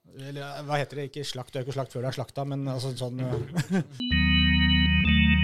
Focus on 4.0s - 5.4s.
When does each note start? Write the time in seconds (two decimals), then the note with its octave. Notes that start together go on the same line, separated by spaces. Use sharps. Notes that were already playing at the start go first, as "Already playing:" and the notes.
Already playing: B3
4.11 D#2 D#3 F#3
5.05 D#2 D#3 F#3 A3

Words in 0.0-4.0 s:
Eller eh, hva heter det? Ikke slakt, det er ikke slakt før det er slakta, men altså sånn eh,